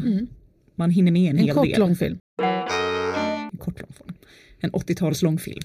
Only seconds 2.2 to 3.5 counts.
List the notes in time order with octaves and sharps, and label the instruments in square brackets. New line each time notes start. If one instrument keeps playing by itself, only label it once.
[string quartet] E3 [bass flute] F#3 [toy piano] A#4 F#5
[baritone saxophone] F#2 [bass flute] A4 [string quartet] D#5
[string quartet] A3 D4 [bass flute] D#5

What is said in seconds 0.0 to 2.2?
Mm. Man hinner med en, En hel kort del. lång film.